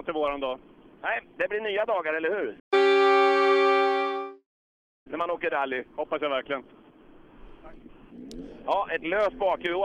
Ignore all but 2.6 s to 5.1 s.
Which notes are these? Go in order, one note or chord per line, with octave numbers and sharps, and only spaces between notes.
C#4 G4